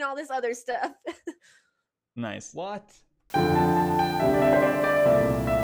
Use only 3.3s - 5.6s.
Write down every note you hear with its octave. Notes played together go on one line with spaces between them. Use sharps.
F2 D3 F3 G5
A5
A5
G5
D2 C3 G3 D4 E5
D5
E5
C5
D5
D5
C2 A#2 A3 E5
E5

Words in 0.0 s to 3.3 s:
all this other stuff. nice what